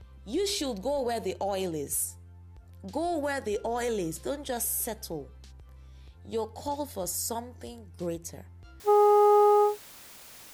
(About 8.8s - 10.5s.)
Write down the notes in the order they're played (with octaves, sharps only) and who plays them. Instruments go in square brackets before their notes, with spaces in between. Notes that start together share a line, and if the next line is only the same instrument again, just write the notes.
[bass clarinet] G#4